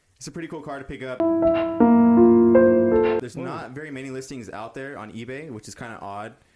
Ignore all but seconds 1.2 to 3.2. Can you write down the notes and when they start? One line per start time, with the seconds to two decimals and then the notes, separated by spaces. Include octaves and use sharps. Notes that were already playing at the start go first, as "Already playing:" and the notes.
Already playing: E4
1.42 E5
1.80 A#3
2.17 F4
2.55 C5
2.92 A4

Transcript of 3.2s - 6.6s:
There's Whoa. not very many listings out there on eBay, which is kind of odd,